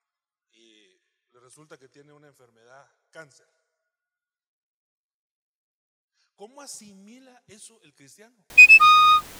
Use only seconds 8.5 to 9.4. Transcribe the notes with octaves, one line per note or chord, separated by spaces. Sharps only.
D#7
E7
D#6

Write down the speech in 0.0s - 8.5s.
y le resulta que tiene una enfermedad, cáncer. ¿Cómo asimila eso el cristiano?